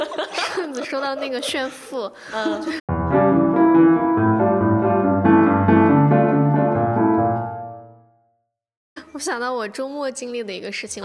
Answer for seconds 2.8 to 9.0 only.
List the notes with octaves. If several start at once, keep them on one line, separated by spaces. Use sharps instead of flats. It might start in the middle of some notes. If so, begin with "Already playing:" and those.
E2
C#3 G3 D4
E3
A#3 E4
E3
A#3 E4
A2
G3 D4 F4
A2
G3 D4 F4
G2
E3 A3
G2
E3 A3
D3
A3 D4 F4
D3
A3 D4 F4
A#2
A3 E4
A#2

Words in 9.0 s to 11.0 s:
我想到我周末经历的一个事情。